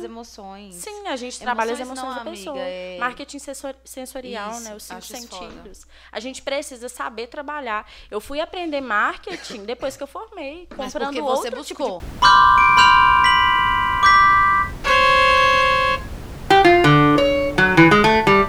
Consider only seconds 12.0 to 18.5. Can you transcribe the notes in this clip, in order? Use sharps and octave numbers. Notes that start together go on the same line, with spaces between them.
B5 C6 D6 F6 G6
D7
B5 C6 F6 G6 F7
B6 F#7
D6 G6 B6
C5 C#5
G4
F4
D3
C#5
F#3
E3
G#3
A3
G3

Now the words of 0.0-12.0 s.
as emoções. Sim, a gente trabalha as Emoções emoções não, da amiga, pessoa. é- Marketing sensor- sensorial, Isso, né? Os cinco isso foda. sentidos. A gente precisa saber trabalhar. Eu fui aprender marketing depois que eu formei, Mas comprando você outro tipo de buscou.